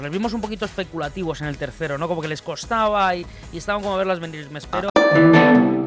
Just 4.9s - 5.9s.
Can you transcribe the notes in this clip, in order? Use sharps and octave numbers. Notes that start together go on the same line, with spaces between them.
D5
D#2 E3
B3 D4 A4
C2